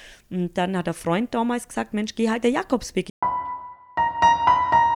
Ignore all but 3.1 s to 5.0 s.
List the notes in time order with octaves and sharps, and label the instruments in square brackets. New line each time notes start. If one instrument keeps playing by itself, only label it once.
[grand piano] B5
A#5
A#5
B5
A#5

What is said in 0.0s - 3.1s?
Und dann hat der Freund damals gesagt, Mensch, geh halt der Jakobsweg.